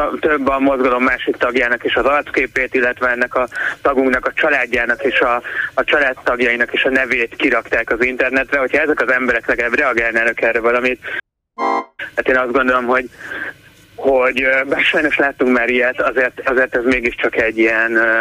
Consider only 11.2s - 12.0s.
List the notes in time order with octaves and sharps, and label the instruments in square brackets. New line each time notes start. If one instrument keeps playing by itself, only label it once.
[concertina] A#3 C#4 E4 G4 C6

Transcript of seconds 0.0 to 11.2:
több a mozgalom másik tagjának is az arcképét, illetve ennek a tagunknak, a családjának és a, a családtagjainak is a nevét kirakták az internetre. Hogyha ezek az emberek legalább reagálnának erre valamit,